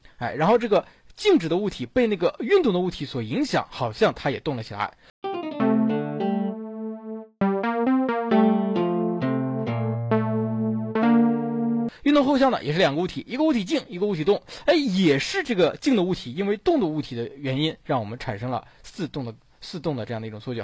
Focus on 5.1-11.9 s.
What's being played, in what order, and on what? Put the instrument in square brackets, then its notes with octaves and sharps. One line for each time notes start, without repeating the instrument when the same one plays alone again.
[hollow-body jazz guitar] G4
F4
D#4
D4
[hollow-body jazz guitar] C3 C4 [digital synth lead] A3
[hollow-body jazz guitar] D3 D4
G3 G4
[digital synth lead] G3
A#3
C4
A#3
[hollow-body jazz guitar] G3 G4 [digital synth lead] A3
[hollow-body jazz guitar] F3 F4
C3 C4
A#2 A#3
[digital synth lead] A3
A3
[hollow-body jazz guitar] D3 D4 [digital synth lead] A#3